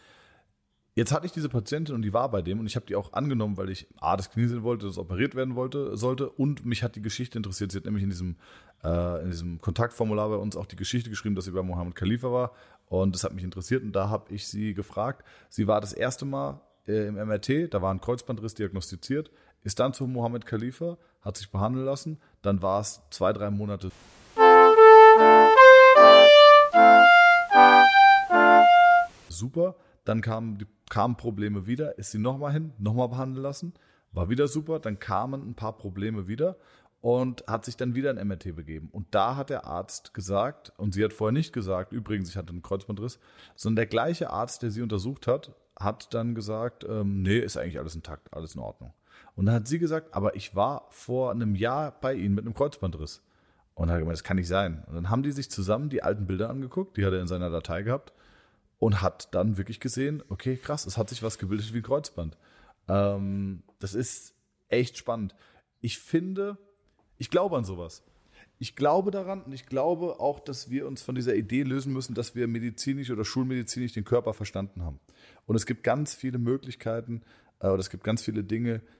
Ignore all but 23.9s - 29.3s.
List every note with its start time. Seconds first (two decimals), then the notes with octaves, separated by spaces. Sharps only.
24.38 C4 F4 A4
24.76 A4
25.16 A3 D4 F4 A4
25.56 C5
25.95 A3 C4 E4 G4 D5
26.73 A3 C4 E4 F5
27.52 B3 D4 G4 G5
28.30 A3 D4 F4 F5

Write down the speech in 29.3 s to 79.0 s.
super, dann kamen, die, kamen Probleme wieder, ist sie nochmal hin, nochmal behandeln lassen, war wieder super, dann kamen ein paar Probleme wieder und hat sich dann wieder in MRT begeben. Und da hat der Arzt gesagt, und sie hat vorher nicht gesagt, übrigens, ich hatte einen Kreuzbandriss, sondern der gleiche Arzt, der sie untersucht hat, hat dann gesagt, ähm, nee, ist eigentlich alles intakt, alles in Ordnung. Und dann hat sie gesagt, aber ich war vor einem Jahr bei Ihnen mit einem Kreuzbandriss. Und hat gemeint, das kann nicht sein. Und dann haben die sich zusammen die alten Bilder angeguckt, die hat er in seiner Datei gehabt und hat dann wirklich gesehen, okay, krass, es hat sich was gebildet wie ein Kreuzband. Ähm, das ist echt spannend. Ich finde, ich glaube an sowas. Ich glaube daran und ich glaube auch, dass wir uns von dieser Idee lösen müssen, dass wir medizinisch oder schulmedizinisch den Körper verstanden haben. Und es gibt ganz viele Möglichkeiten äh, oder es gibt ganz viele Dinge,